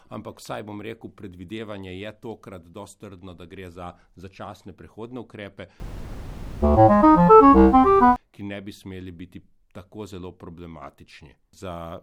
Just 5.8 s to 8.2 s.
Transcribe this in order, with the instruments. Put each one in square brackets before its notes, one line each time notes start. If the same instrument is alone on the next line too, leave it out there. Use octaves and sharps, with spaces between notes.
[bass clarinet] D2
A2
G#3
D#4
F3
A4
C#4
C2
C4
G4
B3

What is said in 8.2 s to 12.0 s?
ki ne bi smeli biti tako zelo problematični za